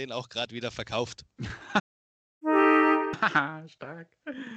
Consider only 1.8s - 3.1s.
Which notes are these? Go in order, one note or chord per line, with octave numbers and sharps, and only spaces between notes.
D#4 G4 A4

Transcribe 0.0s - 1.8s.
den auch gerade wieder verkauft.